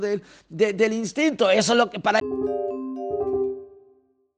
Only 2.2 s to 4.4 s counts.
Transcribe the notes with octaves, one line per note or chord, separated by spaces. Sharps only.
C4 G#4
G4
G#4
G4 D5 F5
C4
G4 D5 F5
G#4
C4 G4
G4